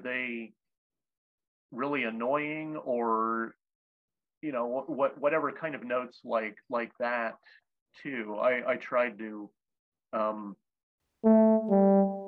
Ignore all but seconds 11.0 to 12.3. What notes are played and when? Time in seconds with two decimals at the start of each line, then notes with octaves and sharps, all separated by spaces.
11.24 A3
11.70 G3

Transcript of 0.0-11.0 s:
they really annoying, or you know what whatever kind of notes like like that too. I I tried to um,